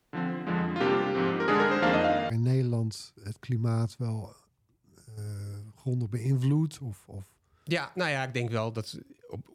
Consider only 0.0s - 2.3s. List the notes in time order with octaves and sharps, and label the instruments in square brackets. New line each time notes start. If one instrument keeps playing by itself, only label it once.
[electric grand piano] D3 F3 C4
F2 D3 F3 G#3
F4
C3 G3 A#3 D4 G4
G#2 F3 C4
A#4
D3 G#3 D4 G#4
A#4
C5
F2 D#3 A#3 D4 F5
D#5
F5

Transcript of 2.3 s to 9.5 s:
in Nederland het klimaat wel eh grondig beïnvloed? Of, of Ja, nou ja, ik denk wel dat op